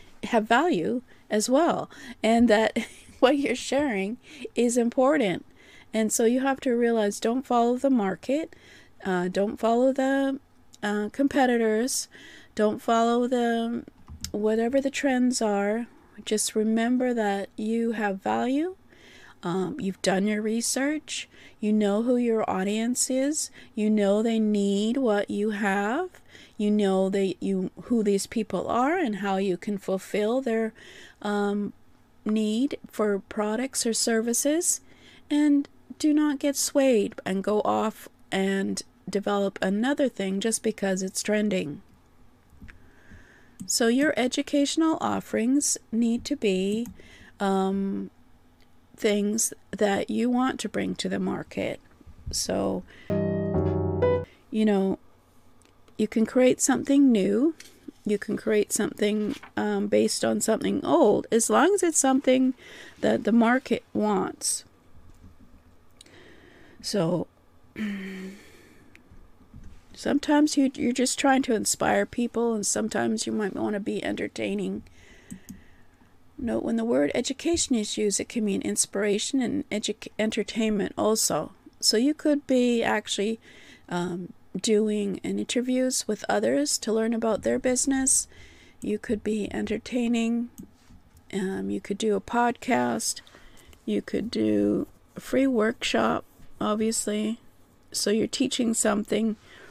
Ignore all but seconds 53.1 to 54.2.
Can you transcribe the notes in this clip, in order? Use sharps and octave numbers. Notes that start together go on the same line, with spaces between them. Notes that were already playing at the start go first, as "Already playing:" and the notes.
Already playing: G2 E3 G3 D#5
F#2 D#3 G3
B4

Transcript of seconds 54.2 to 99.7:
you know, you can create something new you can create something um, based on something old as long as it's something that the market wants. So sometimes you, you're just trying to inspire people, and sometimes you might want to be entertaining. Note when the word education is used, it can mean inspiration and edu- entertainment also. So you could be actually um, doing interviews with others to learn about their business. You could be entertaining. Um, you could do a podcast. You could do a free workshop, obviously. So you're teaching something